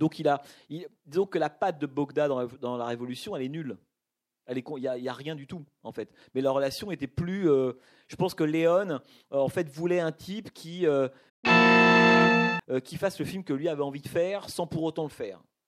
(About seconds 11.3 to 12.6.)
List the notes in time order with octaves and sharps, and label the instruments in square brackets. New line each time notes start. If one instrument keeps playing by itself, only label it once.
[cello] F3 [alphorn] A#3 [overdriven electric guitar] E4 F#4 [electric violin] A5 E6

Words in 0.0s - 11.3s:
Donc, disons que la patte de Bogda dans dans la Révolution, elle est nulle. Il n'y a, rien du tout, en fait. Mais leur relation était plus. euh, je pense que Léon, euh, en fait, voulait un type qui, euh,